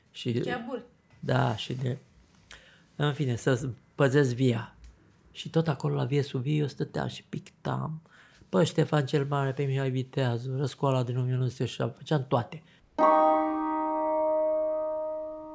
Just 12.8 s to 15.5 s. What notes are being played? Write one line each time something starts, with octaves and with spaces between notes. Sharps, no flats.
D#4 G4 C#6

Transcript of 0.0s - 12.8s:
Și, Chiaburi. da, și de... În fine, să păzesc via. Și tot acolo la vie sub vie eu stăteam și pictam. Pe Ștefan cel Mare, pe Mihai Viteazu, Răscoala din 1907, făceam toate.